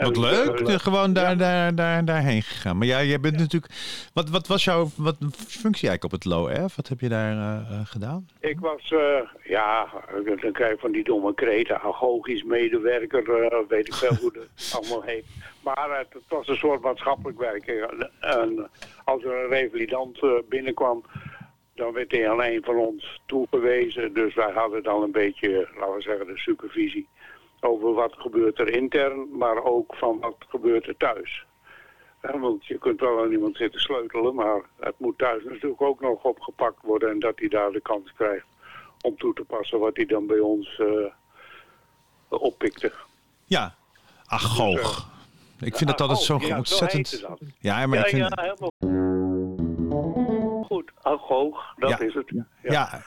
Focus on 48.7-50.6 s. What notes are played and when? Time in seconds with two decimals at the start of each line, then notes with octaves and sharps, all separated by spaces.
48.83 F#2
49.59 E2
49.78 E2
49.91 D3
50.04 E3
50.16 B3
50.28 A3
50.42 A3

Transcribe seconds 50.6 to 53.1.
goed. Agoog, dat Ja. is het. Ja. Ja,